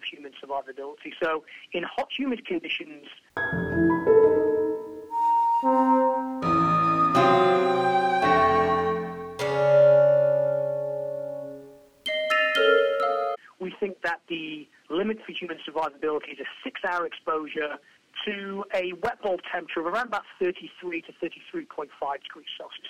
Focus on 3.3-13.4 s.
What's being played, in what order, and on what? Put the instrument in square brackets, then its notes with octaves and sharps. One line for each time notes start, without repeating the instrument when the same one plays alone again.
[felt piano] G#6
F1
E4
B5
A4
D#4
[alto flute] A#5
[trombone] C4
[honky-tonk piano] A1 E2 [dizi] D#6
[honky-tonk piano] C3 [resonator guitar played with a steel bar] F#3 C4 F4 [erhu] G5
[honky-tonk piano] F1 D4 A#6 [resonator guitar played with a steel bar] A3 [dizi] C#6
[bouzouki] C#3 C#4 D4
[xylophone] D#5 C7 G7
E6 A6 A#6 C7 D#7 F7
A4 A#4 C#5 F6 G7
F5 D#6 E6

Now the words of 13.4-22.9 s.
we think that the limit for human survivability is a six-hour exposure to a wet bulb temperature of around about 33 to 33.5 degrees Celsius.